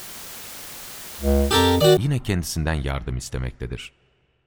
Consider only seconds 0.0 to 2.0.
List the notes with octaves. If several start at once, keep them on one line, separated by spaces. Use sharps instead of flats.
C#2
F2 G4 A4 A#4
D#3 F#4 D5